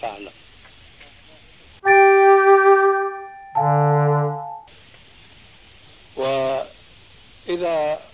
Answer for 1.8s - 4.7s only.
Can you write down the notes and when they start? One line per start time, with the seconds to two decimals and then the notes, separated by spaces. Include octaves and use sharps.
1.85 G4 G5 A6 D7
3.55 D3 F5 G#5 A5